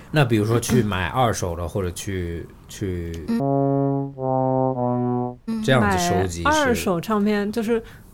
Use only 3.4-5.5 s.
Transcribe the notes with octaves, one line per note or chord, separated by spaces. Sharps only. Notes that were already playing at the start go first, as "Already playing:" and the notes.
Already playing: C#3
C3
B2